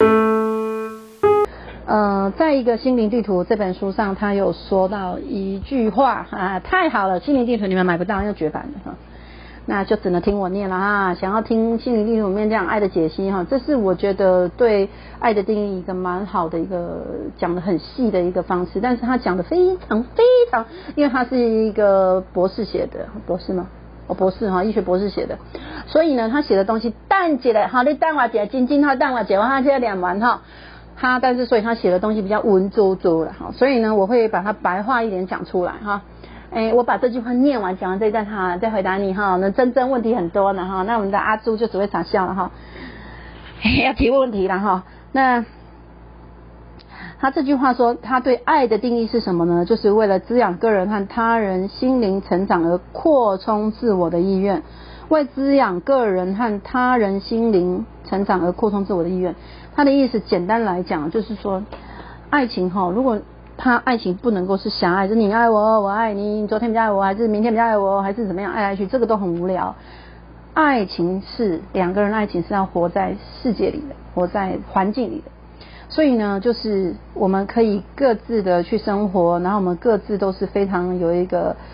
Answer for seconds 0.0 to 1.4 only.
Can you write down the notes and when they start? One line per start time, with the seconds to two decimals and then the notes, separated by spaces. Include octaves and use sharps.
0.01 A3
1.23 G#4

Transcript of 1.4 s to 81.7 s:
呃，在一个心灵地图这本书上，他有说到一句话啊，太好了，心灵地图你们买不到，要绝版的哈，那就只能听我念了哈。想要听心灵地图里面这样爱的解析哈，这是我觉得对爱的定义一个蛮好的一个讲的很细的一个方式，但是他讲的非常非常，因为他是一个博士写的，博士吗？博士哈，医学博士写的，所以呢，他写的东西淡起来，好，你淡化解，晶晶他淡化解，完他现在两完哈，他但是所以他写的东西比较文绉绉的哈，所以呢，我会把它白话一点讲出来哈，哎，我把这句话念完，讲完这一段哈，再回答你哈，那真真问题很多呢哈，那我们的阿朱就只会傻笑了哈，要提问题了哈，那。他这句话说，他对爱的定义是什么呢？就是为了滋养个人和他人心灵成长而扩充自我的意愿，为滋养个人和他人心灵成长而扩充自我的意愿。他的意思简单来讲，就是说，爱情哈，如果他爱情不能够是狭隘，就你爱我，我爱你，昨天比较爱我，还是明天比较爱我，还是怎么样爱来去，这个都很无聊。爱情是两个人，爱情是要活在世界里的，活在环境里的。所以呢，就是我们可以各自的去生活，然后我们各自都是非常有一个